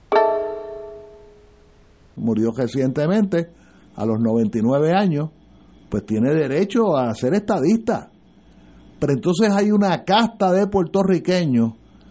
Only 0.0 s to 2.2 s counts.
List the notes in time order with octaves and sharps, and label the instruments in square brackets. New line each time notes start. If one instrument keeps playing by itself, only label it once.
[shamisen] D#3 A4 [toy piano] G#4 E5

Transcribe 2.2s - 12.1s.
murió recientemente a los 99 años, pues tiene derecho a ser estadista. Pero entonces hay una casta de puertorriqueños